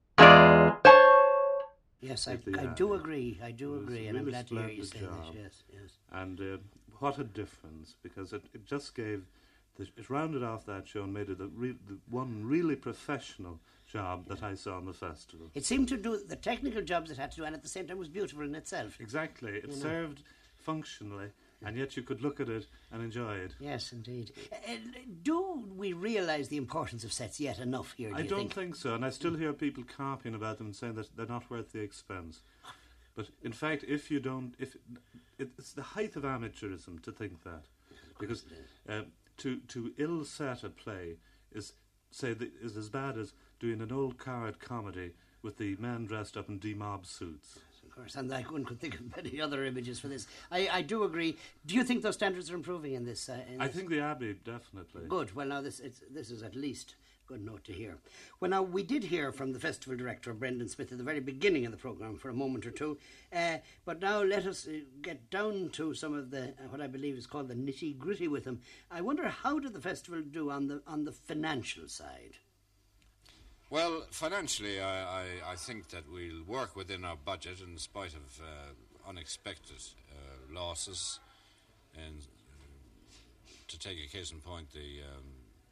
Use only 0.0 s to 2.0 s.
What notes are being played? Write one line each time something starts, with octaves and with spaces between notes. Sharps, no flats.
E2 G#3 F4 G#4 D5
C5 C#5 A5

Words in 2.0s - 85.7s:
Yes, I, I do agree. I do agree, and I'm glad to hear you say splendid that. Yes, yes. And uh, what a difference, because it, it just gave, the, it rounded off that show and made it a re- the one really professional job that I saw on the festival. It seemed to do the technical jobs it had to do, and at the same time was beautiful in itself. Exactly. It You know. served functionally, and yet you could look at it and enjoy it. Yes, indeed. Uh, do we realise the importance of sets yet enough here? Do I don't think? think so, and I still hear people carping about them and saying that they're not worth the expense. But in fact, if you don't, if it's the height of amateurism to think that, because uh, to to ill set a play is say that, is as bad as doing an old card comedy with the men dressed up in demob suits. Of course, and I one could think of many other images for this. I, I do agree. Do you think those standards are improving in this? Uh, in I this? think the Abbey definitely. Good. Well, now this it's, this is at least good note to hear. Well, now we did hear from the festival director, Brendan Smith, at the very beginning of the programme for a moment or two. Uh, but now let us uh, get down to some of the uh, what I believe is called the nitty gritty with him. I wonder how did the festival do on the on the financial side. Well, financially, I, I, I think that we'll work within our budget in spite of uh, unexpected uh, losses. And uh, to take a case in point, the um,